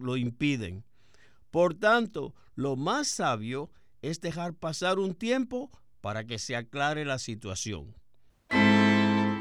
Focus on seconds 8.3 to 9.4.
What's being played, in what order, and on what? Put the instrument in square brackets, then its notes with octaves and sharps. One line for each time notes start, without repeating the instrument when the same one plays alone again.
[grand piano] G#2 C4 B6 [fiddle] E4 A4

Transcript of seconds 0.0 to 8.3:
lo impiden. Por tanto, lo más sabio es dejar pasar un tiempo para que se aclare la situación.